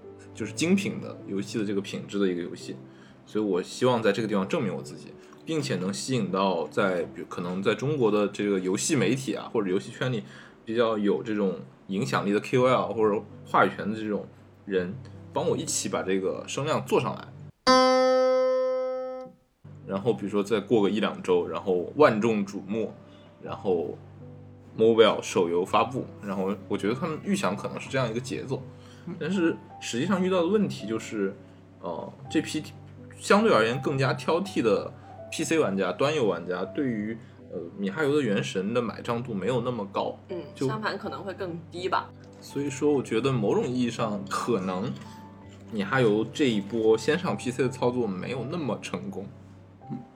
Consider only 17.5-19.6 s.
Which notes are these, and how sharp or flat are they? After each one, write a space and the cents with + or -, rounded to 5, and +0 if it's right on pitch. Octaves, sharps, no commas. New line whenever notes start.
C4 -30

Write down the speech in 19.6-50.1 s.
然后比如说再过个一两周，然后万众瞩目，然后 mobile 手游发布，然后我觉得他们预想可能是这样一个节奏，但是实际上遇到的问题就是，呃，这批相对而言更加挑剔的 PC 玩家、端游玩家，对于 呃米哈游的原神的买账度没有那么高，嗯，就相反可能会更低吧。所以说我觉得某种意义上可能 米哈游这一波先上 PC 的操作没有那么成功，